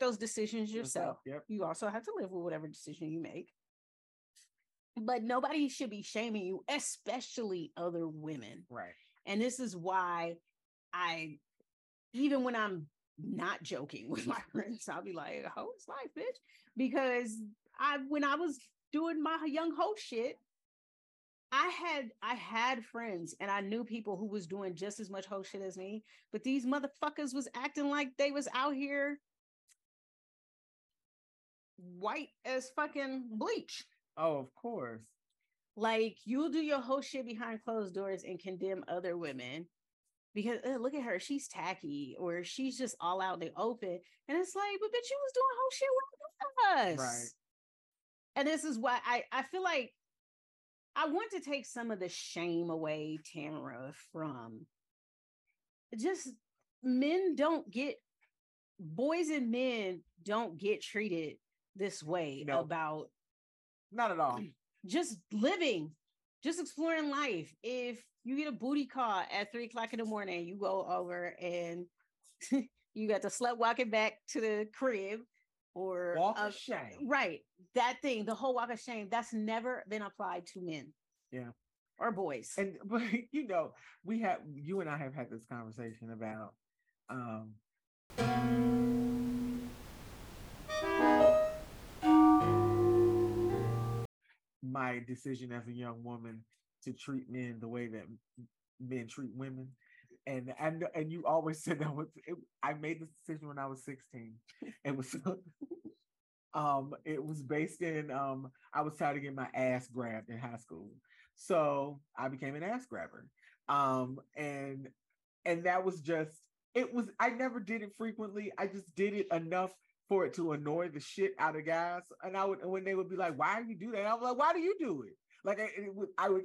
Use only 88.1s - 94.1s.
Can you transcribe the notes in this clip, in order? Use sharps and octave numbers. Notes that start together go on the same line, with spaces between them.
B2 A#3 B3
D#5 D6
E4 G4
B3 D#4 G#4
D#5 E6
D#4 F#5 D6
G#1 F4
A#2 G4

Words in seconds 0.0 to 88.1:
those decisions yourself. Yep. You also have to live with whatever decision you make. But nobody should be shaming you, especially other women. Right. And this is why I, even when I'm not joking with my friends, I'll be like, "Oh, it's life, bitch," because I, when I was doing my young ho shit, I had I had friends and I knew people who was doing just as much ho shit as me, but these motherfuckers was acting like they was out here white as fucking bleach. Oh, of course. Like you'll do your whole shit behind closed doors and condemn other women because uh, look at her, she's tacky or she's just all out in the open. And it's like, but bitch, you was doing whole shit with us. Right and this is why I, I feel like I want to take some of the shame away, Tamara, from just men don't get boys and men don't get treated this way nope. about not at all just living just exploring life if you get a booty call at three o'clock in the morning you go over and you got the slut walking back to the crib or walk of shame. Right. That thing, the whole walk of shame, that's never been applied to men. Yeah. Or boys. And but you know, we have you and I have had this conversation about um